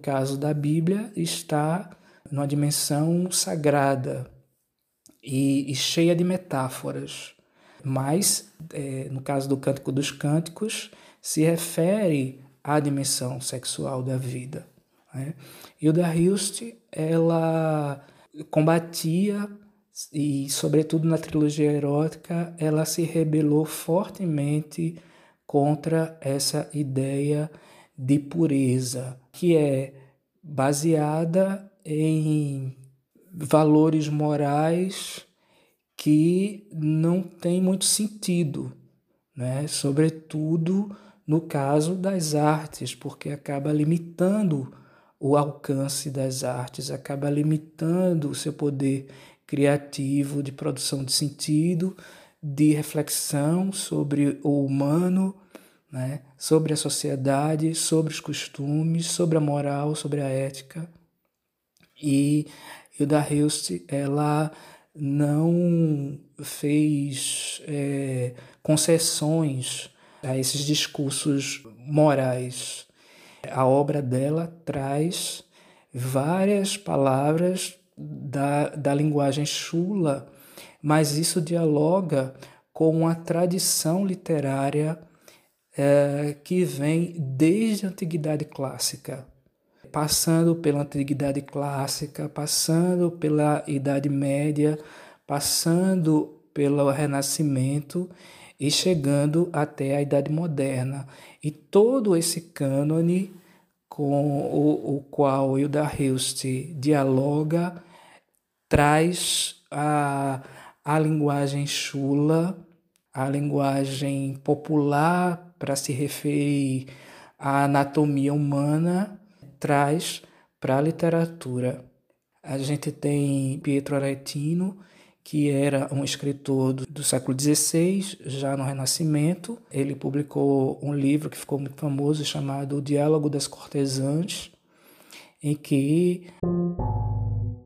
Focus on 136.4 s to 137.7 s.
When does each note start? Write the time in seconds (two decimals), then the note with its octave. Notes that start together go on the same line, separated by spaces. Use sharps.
136.43 F3
136.79 G#1 B2